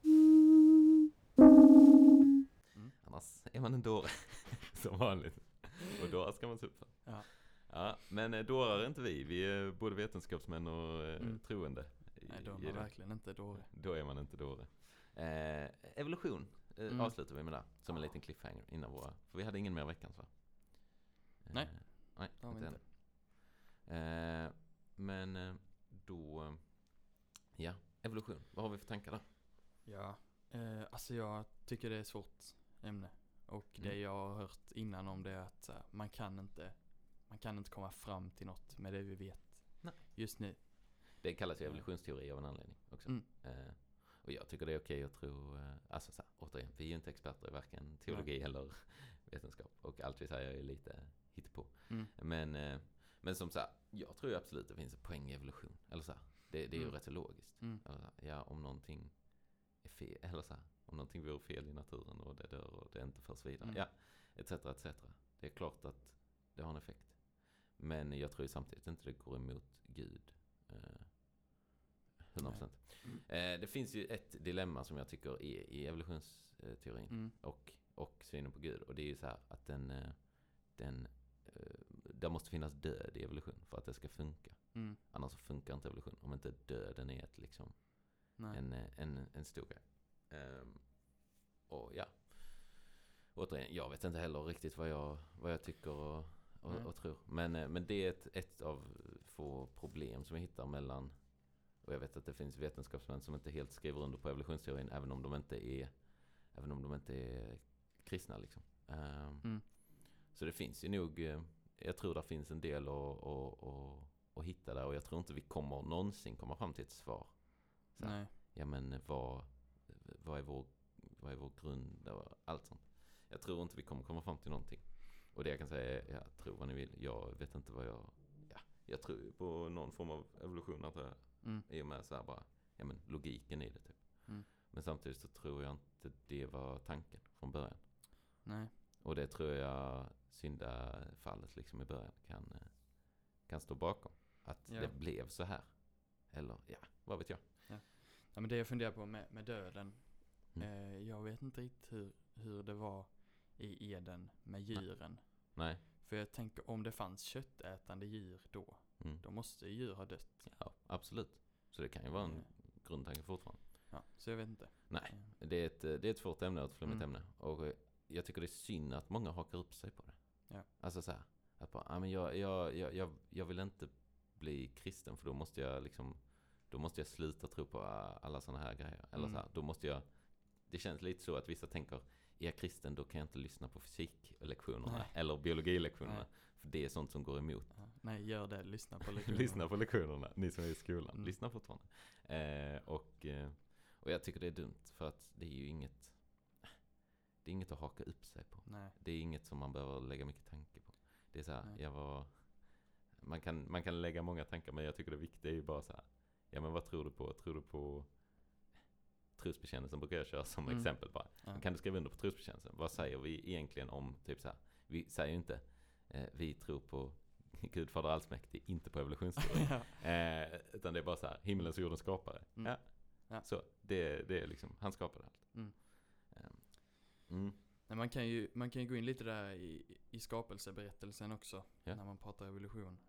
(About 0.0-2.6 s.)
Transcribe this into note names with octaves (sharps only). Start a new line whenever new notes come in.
D#4
C4 C#4 D#4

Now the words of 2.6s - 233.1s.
Mm. Annars är man en dåre, som vanligt. Och dårar ska man se upp för. Ja. Ja, men eh, dårar är inte vi. Vi är både vetenskapsmän och eh, Mm. troende. Nej, då är man verkligen inte dålig. Då är man inte dåre. Eh, evolution eh, Mm. avslutar vi med där, som en liten cliffhanger innan våra... För vi hade ingen mer veckans va? Eh, Nej, nej, Det vi inte än. Eh, men eh, då... eh, Ja, evolution. Vad har vi för tankar där? Ja, eh, alltså jag tycker det är ett svårt ämne. Och det Mm. jag har hört innan om det är att här, man kan inte man kan inte komma fram till något med det vi vet Nej. just nu. Det kallas ju Ja. evolutionsteori av en anledning också. Mm. Eh, Och jag tycker det är okej att tro, eh, alltså så här, återigen, vi är ju inte experter i varken teologi eller vetenskap. Och allt vi säger är lite hittepå. Mm. Men, eh, men som sagt, jag tror absolut det finns en poäng i evolution. Eller så här, det, det är ju Mm. rätt så logiskt. Mm. Eller så här, ja, om någonting är fel, eller så här, om någonting vore fel i naturen och det dör och det inte förs vidare. Mm. Ja, etc, etc. Det är klart att det har en effekt. Men jag tror ju samtidigt inte det går emot Gud. Eh, 100%. Eh, det finns ju ett dilemma som jag tycker är i evolutionsteorin Mm. och, och synen på Gud. Och det är ju så här att den, eh, den det måste finnas död i evolution för att det ska funka. Mm. Annars funkar inte evolution. Om inte döden är ett, liksom, Nej. en, eh, en, en stor grej. Ehm, och ja. Återigen, jag vet inte heller riktigt vad jag, vad jag tycker och, och, och tror. Men, eh, men det är ett, ett av få problem som jag hittar mellan och jag vet att det finns vetenskapsmän som inte helt skriver under på evolutionsteorin även om de inte är Även om de inte är kristna liksom. Ehm, Mm. Så det finns ju nog eh, Jag tror det finns en del att, att, att, att hitta där och jag tror inte vi kommer någonsin komma fram till ett svar. Så Nej. ja men vad, vad, är vår, vad är vår grund och allt sånt. Jag tror inte vi kommer komma fram till någonting. Och det jag kan säga är, ja, tro vad ni vill. Jag vet inte vad jag, ja, jag tror på någon form av evolution att det, Mm. i och med så här bara, ja men logiken i det typ. Mm. Men samtidigt så tror jag inte det var tanken från början. Nej. Och det tror jag syndafallet liksom i början kan, eh, kan stå bakom. Att Ja. det blev så här. Eller ja, vad vet jag. Ja, men det jag funderar på med, med döden. Mm. Eh, jag vet inte riktigt hur, hur det var i Eden med djuren. Nej. För jag tänker om det fanns köttätande djur då. Mm. Då måste ju djur ha dött. Ja, absolut. Så det kan ju vara en Eh, grundtanke fortfarande. Ja, så jag vet inte. Nej, Eh, det är ett, det är ett svårt ämne och ett flummigt Mm. ämne. Och jag tycker det är synd att många hakar upp sig på det. Ja. Alltså så här, att bara, ah, men jag, jag, jag, jag, vill inte bli kristen för då måste jag liksom, då måste jag sluta tro på ah, alla sådana här grejer. Eller Mm. så här, då måste jag, det känns lite så att vissa tänker, är jag kristen då kan jag inte lyssna på fysiklektionerna Nej. eller biologilektionerna. Nej. För det är sånt som går emot nej, gör det. Lyssna på lektionerna. Lyssna på lektionerna, ni som är i skolan. Mm. Lyssna fortfarande. Eh, och, eh, och jag tycker det är dumt för att det är ju inget Det är inget att haka upp sig på. Nej. Det är inget som man behöver lägga mycket tanke på. Det är så här, jag var man kan, man kan lägga många tankar men jag tycker det viktiga är ju bara så här. Ja men vad tror du på? Tror du på trosbekännelsen brukar jag köra som Mm. exempel bara. Ja. Kan du skriva under på trosbekännelsen? Vad säger vi egentligen om typ så här? Vi säger ju inte eh, vi tror på Gud fader allsmäktig, inte på evolutionsteori. ja. Eh, utan det är bara så här, himmelens och jordens skapare. Mm. Ja. Ja. Så, det, det är liksom, han skapade allt. Mm. Ehm, mm. Nej, man, kan ju, man kan ju gå in lite där i, i skapelseberättelsen också. Ja. När man pratar evolution.